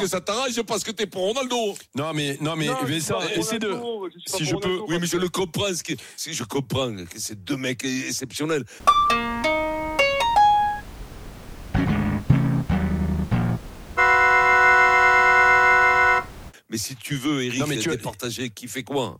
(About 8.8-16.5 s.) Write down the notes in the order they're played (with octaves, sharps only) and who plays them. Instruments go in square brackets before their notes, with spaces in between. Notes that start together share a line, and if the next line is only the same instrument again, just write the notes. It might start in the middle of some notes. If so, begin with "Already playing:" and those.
[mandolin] D6
A#3
D#4
C#5
A#5
G#5
[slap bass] G#1 F#3 C#4
G#1 D2 D3 G#3
C3 E3 A3 C#4
D#2 F#3 G3
D#1 A#2 F3
[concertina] F#4 B4 F5 C6 E6